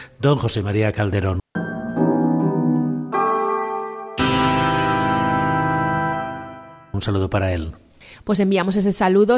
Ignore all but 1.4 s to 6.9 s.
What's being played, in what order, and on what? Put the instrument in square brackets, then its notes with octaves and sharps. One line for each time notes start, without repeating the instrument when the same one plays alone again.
[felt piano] A#1 G6
E3 B3 C#4 D#4 G4
D#3 G3 B3
[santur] A3 G4
[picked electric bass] E1 G#2 [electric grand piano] C3 [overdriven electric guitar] D#3 [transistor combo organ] E4 B4 G5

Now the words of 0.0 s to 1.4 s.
don José María Calderón.